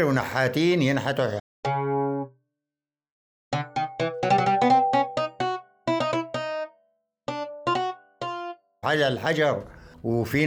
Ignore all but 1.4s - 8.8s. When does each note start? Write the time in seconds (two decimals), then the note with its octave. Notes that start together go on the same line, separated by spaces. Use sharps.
1.65 C#3
3.53 D3
3.76 D#3
4.00 E3
4.23 F#3
4.30 G3
4.38 F#3
4.46 G3
4.61 B3
4.70 C4
4.93 C#4
5.17 D#4
5.40 F#4
5.87 E4
6.00 D#4
6.13 E4
6.34 D#4
7.28 D4
7.67 F4
7.75 F#4
8.22 F4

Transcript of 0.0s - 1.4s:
ونحاتين ينحتوا